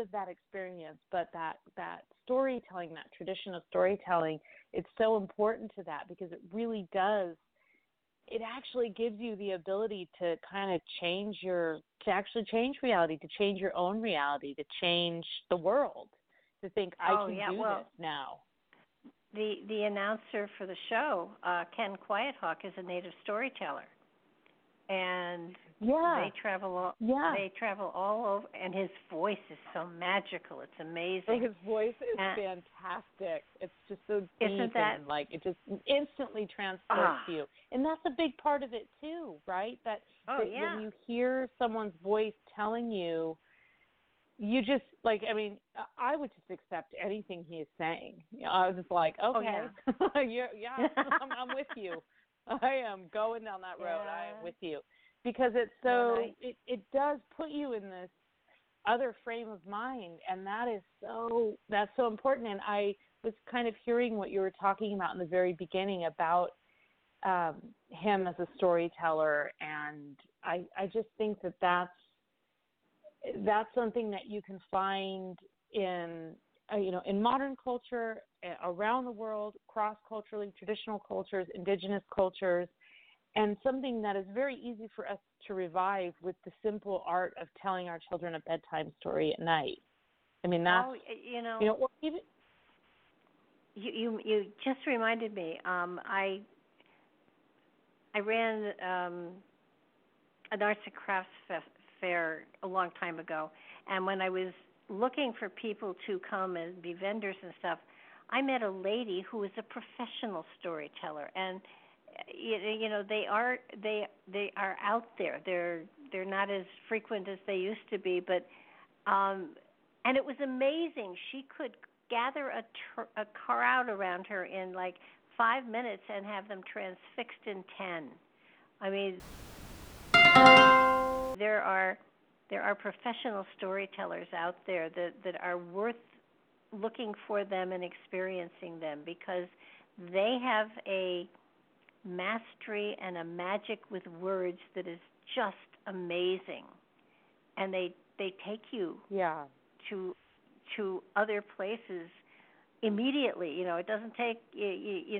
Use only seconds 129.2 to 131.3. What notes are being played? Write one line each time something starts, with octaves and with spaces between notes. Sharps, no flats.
F5
F4
C4
F5
C5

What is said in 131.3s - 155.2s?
there are there are professional storytellers out there that that are worth looking for them and experiencing them because they have a mastery and a magic with words that is just amazing. And they they take you yeah. to to other places immediately. You know it doesn't take you, you